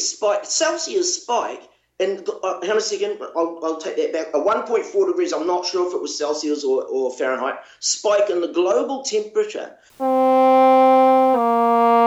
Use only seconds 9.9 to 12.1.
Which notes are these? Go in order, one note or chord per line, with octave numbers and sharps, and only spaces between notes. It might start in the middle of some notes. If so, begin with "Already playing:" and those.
C4
A#3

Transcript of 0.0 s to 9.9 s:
spike Celsius spike and uh, hang on a second, I'll, I'll, take that back. A 1.4 degrees, I'm not sure if it was Celsius or, or Fahrenheit, spike in the global temperature